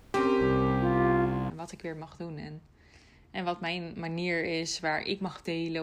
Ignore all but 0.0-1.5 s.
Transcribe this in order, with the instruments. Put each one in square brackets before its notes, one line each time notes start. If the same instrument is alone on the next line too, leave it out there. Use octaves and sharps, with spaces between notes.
[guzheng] C4 C#4 A#4 [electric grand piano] G4
[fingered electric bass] C2
[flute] F4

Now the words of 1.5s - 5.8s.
en wat ik weer mag doen. En, en wat mijn manier is, waar ik mag delen,